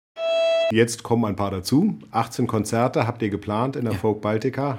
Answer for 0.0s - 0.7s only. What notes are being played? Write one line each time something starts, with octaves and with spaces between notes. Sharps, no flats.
E5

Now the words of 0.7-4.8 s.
Jetzt kommen ein paar dazu. 18 Konzerte habt ihr geplant in der ja. Folk Baltica.